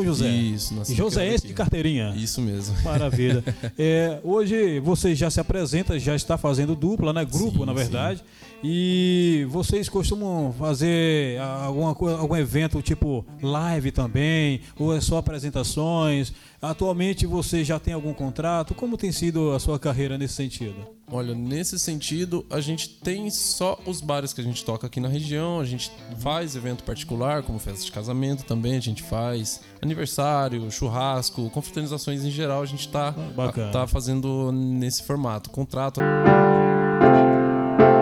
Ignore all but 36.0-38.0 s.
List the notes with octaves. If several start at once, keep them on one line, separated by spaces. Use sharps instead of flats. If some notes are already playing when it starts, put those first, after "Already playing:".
Already playing: D3 G3 F4
D3 G3 D4 F4
C3 A3 C4 F4
C3 A3 C4 F4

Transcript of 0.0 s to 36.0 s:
José. Isso, nascido E Joséense aqui. de carteirinha. Isso mesmo. Maravilha. É, hoje você já se apresenta, já está fazendo dupla, né? Grupo, Sim, na verdade. E vocês costumam fazer alguma, coisa- algum evento tipo live também? Ou é só apresentações? Atualmente você já tem algum contrato? Como tem sido a sua carreira nesse sentido? Olha, nesse sentido, a gente tem só os bares que a gente toca aqui na região, a gente faz evento particular, como festa de casamento também, a gente faz aniversário, churrasco, confraternizações em geral, a gente tá, bacana. tá fazendo nesse formato. Contrato